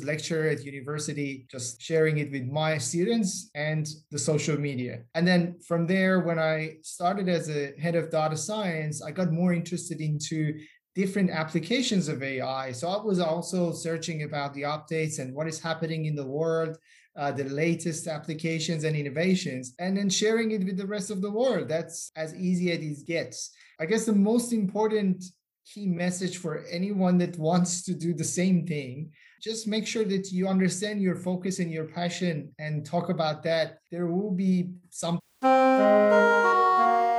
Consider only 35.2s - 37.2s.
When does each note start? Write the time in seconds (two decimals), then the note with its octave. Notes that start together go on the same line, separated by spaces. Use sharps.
35.43 C4
35.78 G#3
36.11 A#4
36.44 F#4
36.78 A#3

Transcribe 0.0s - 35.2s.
lecturer at university, just sharing it with my students and the social media. And then from there, when I started as a head of data science, I got more interested into different applications of AI. So I was also searching about the updates and what is happening in the world, uh, the latest applications and innovations, and then sharing it with the rest of the world. That's as easy as it gets. I guess the most important key message for anyone that wants to do the same thing just make sure that you understand your focus and your passion and talk about that there will be some